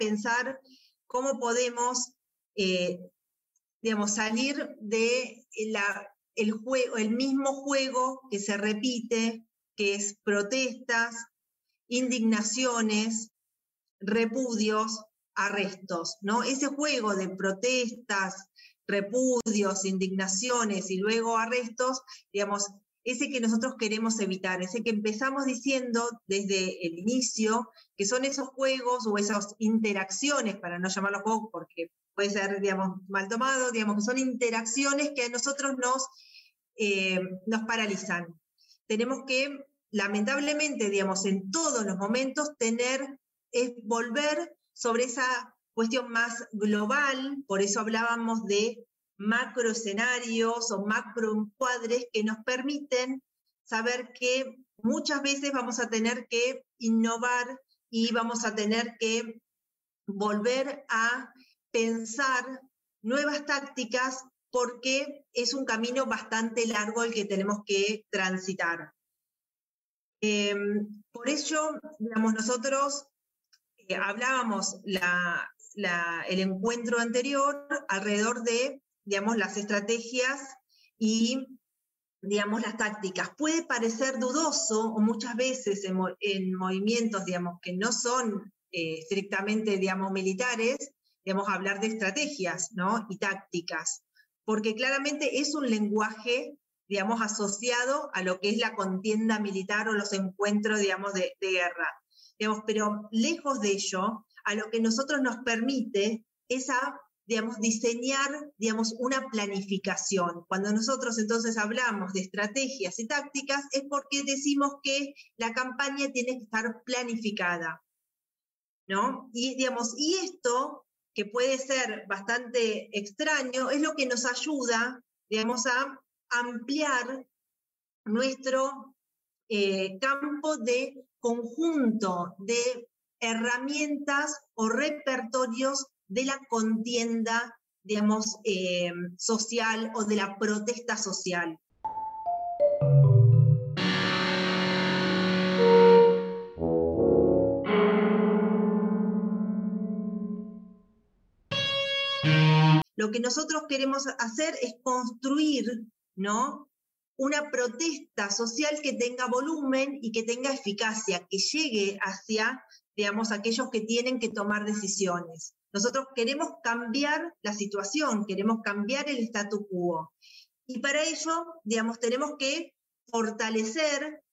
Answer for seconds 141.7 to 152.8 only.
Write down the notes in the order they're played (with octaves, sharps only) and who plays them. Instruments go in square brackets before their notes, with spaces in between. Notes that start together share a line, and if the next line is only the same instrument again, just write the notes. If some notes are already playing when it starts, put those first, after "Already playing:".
[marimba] A5
F5
D5
C#3
A#2
D3
[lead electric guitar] F#3 D4
[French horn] A#4
[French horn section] E2
D2 A2 F3 C#4 F#4 A#4
[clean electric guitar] F#3 G#3 A3
[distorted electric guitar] C#5
D#3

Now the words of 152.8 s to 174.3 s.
Lo que nosotros queremos hacer es construir, ¿no? Una protesta social que tenga volumen y que tenga eficacia, que llegue hacia, digamos, aquellos que tienen que tomar decisiones. Nosotros queremos cambiar la situación, queremos cambiar el statu quo. Y para ello, digamos, tenemos que fortalecer